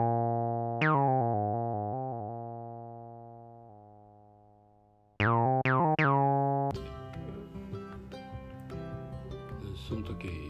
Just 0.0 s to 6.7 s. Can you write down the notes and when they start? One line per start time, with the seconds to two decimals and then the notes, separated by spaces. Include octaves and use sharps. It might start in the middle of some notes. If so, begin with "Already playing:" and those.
Already playing: A#2
0.81 D#3
0.95 C#3
1.08 C3
1.21 A#2
1.34 G#2
1.54 A#2
1.73 G#2
1.93 C3
2.12 A#2
2.20 G#2
2.28 A#2
3.69 G#2
5.20 G#2
5.26 A#2
5.46 C3
5.65 C3
5.80 F3
5.85 D#3
5.99 D#3
6.05 C#3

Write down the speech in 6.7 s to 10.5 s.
でその時、